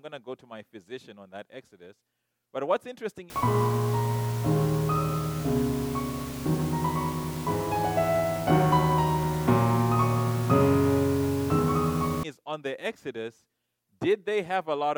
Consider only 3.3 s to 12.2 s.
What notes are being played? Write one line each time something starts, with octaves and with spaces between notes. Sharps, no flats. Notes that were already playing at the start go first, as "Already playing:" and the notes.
C#6
A#2 G#3 B5
A#5
D#2 D#3 G#3
D#6
E6
C#2 B2 G#3
C#6
E2 D#3 F#3
A#5
B5
C#6
G#2 E3 G#3 B5
G#5
F#5
E5
D#2 D#3 F#3 F#5
B5
A#5
A#2 F#3
D#6
C#6
F#2 C#3 G#3 D#6
E2 D#3 G#3 E6
C#6
D#6
C#6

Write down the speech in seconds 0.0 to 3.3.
going to go to my physician on that Exodus. But what's interesting